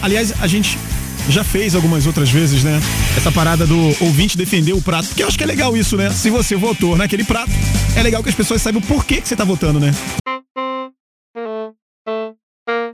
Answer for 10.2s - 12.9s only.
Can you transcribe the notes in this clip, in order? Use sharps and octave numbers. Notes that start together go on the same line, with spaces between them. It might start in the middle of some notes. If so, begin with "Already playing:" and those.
C4
C4
A#3
A3
A3
A#3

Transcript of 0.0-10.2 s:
Aliás, a gente já fez algumas outras vezes, né? Essa parada do ouvinte defender o prato, porque eu acho que é legal isso, né? Se você votou naquele prato, é legal que as pessoas saibam por que, que você tá votando, né?